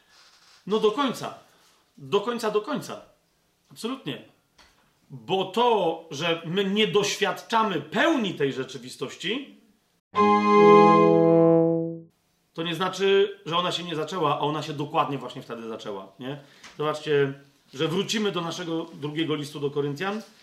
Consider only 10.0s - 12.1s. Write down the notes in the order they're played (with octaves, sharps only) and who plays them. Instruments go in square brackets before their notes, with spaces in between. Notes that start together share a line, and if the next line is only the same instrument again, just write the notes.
[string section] G#2 G#4 C6
[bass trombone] E3